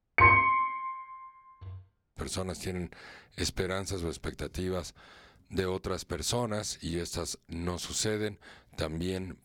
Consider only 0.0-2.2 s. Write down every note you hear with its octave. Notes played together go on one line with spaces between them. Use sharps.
C6 C#7